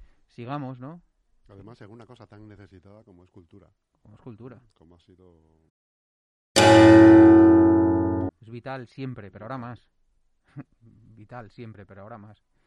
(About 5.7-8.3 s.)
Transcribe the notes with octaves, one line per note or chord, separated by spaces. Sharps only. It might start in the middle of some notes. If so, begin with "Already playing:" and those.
F#2 A2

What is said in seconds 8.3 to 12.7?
Es vital siempre, pero ahora más. vital siempre, pero ahora más.